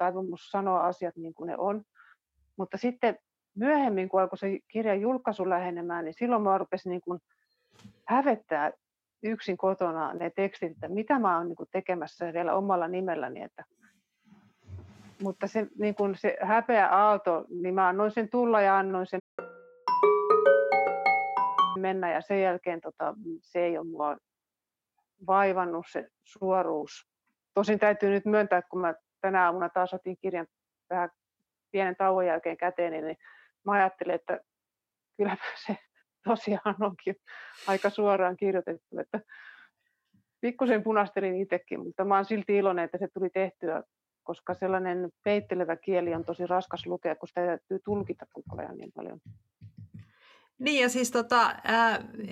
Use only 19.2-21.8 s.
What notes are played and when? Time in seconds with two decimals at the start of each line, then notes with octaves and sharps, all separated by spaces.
19.39 B4
19.88 B5
20.03 G#4
20.30 A4
20.46 C#5
20.72 G5
20.87 B4
21.06 G5
21.37 B5
21.58 C#6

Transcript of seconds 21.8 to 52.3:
mennä ja sen jälkeen tota, se ei ole mua vaivannut se suoruus. Tosin täytyy nyt myöntää, kun mä tänä aamuna taas otin kirjan vähän pienen tauon jälkeen käteen, niin mä ajattelin, että kyllä se tosiaan onkin aika suoraan kirjoitettu, että pikkusen punastelin itsekin, mutta mä oon silti iloinen, että se tuli tehtyä koska sellainen peittelevä kieli on tosi raskas lukea, kun sitä täytyy tulkita koko ajan niin paljon. Niin ja siis tota,